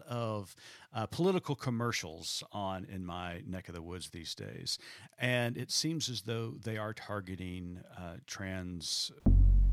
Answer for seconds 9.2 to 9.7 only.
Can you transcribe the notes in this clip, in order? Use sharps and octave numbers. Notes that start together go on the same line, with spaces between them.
F#1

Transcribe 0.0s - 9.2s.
of uh, political commercials on in my neck of the woods these days, and it seems as though they are targeting trans